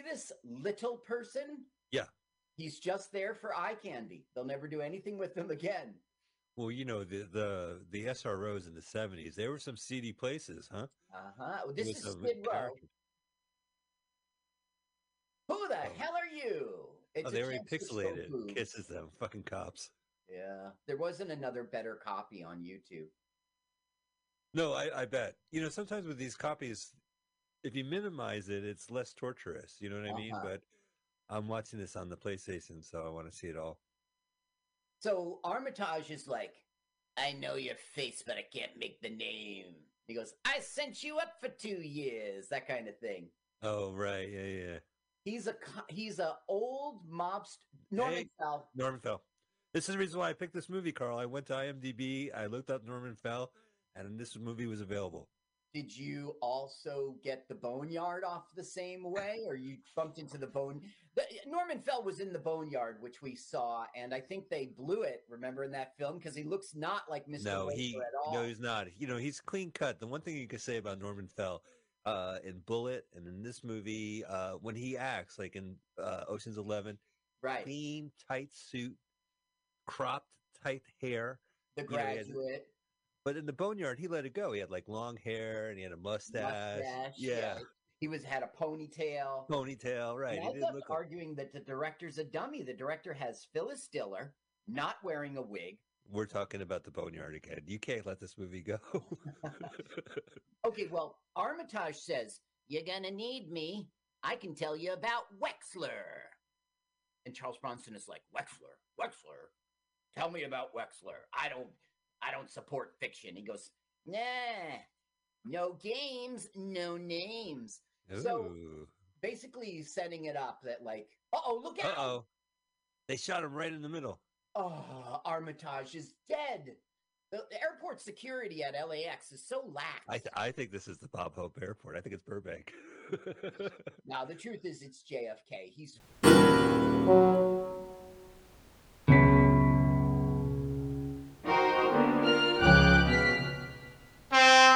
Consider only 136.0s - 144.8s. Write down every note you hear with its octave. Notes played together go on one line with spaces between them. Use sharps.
D#1 G2 D3 E3 F#4 A#4 B4
F#3
C#2 F#2 B2 C#4 B6
D#4 F#4 A#4 C5 G5
D3 A#3 B3
F4 A#4 F6
C#2 C#3 F3 G5 D6 F#6
B2 F6 B6
C4